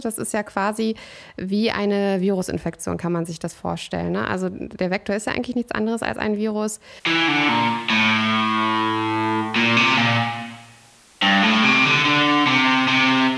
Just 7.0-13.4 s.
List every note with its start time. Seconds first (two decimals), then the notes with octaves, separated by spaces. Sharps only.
7.07 E3
7.28 D3
7.49 A#2
7.90 A2
9.56 A#2
9.77 C3
9.97 A#2
11.22 G2
11.42 A2
11.64 C3
11.85 D3
12.04 D3
12.46 C3
12.88 C3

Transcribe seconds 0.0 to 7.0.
Das ist ja quasi wie eine Virusinfektion, kann man sich das vorstellen. Ne? Also der Vektor ist ja eigentlich nichts anderes als ein Virus,